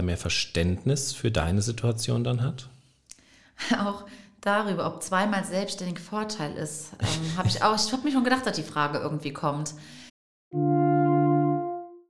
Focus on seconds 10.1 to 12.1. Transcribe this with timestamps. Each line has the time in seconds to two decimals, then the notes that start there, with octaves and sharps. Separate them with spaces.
10.54 D3 F4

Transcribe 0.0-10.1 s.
er mehr Verständnis für deine Situation dann hat? Auch darüber, ob zweimal selbstständig Vorteil ist, ähm, habe ich auch, ich habe mir schon gedacht, dass die Frage irgendwie kommt